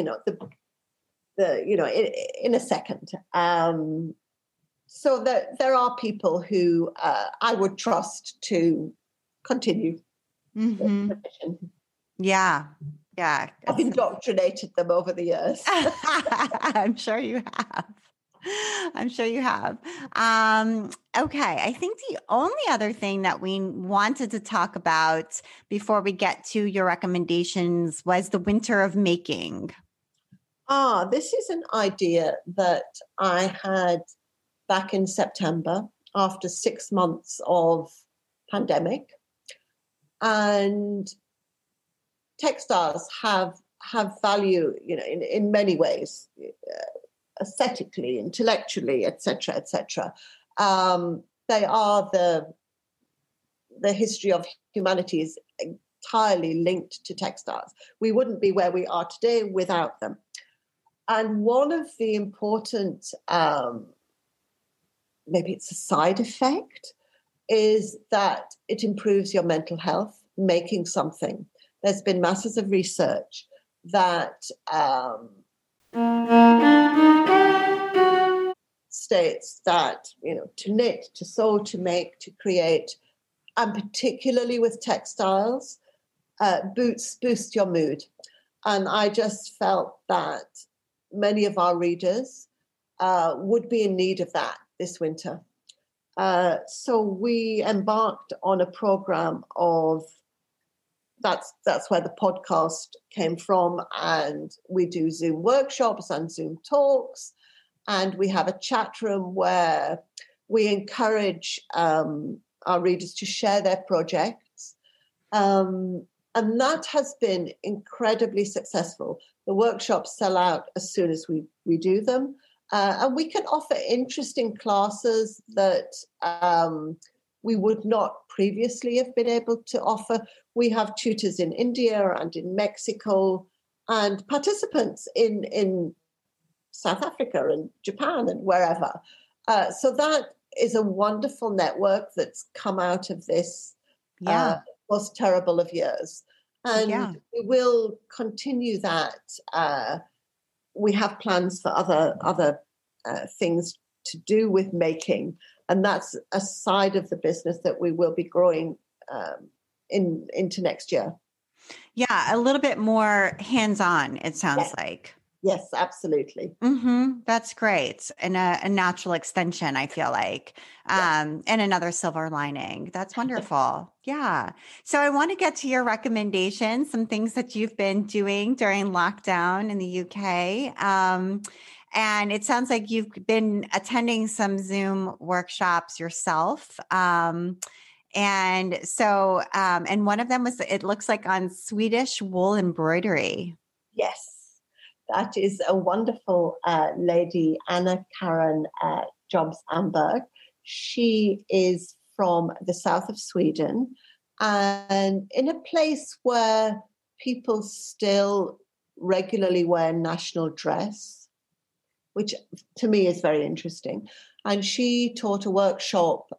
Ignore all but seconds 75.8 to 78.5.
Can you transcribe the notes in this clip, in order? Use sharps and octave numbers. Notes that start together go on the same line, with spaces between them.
A#3
A#3
D4
D#4
G4
F#4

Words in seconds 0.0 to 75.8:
know, the, the you know, in, in a second. Um, so that there are people who uh, I would trust to continue. Mm-hmm. Yeah, yeah. I've indoctrinated them over the years. I'm sure you have. I'm sure you have. Um, okay. I think the only other thing that we wanted to talk about before we get to your recommendations was the winter of making. Ah, this is an idea that I had back in September after six months of pandemic. And textiles have have value, you know, in, in many ways. Uh, aesthetically, intellectually, etc., etc. Um, they are the the history of humanity is entirely linked to textiles. We wouldn't be where we are today without them. And one of the important, um, maybe it's a side effect, is that it improves your mental health, making something. There's been masses of research that um,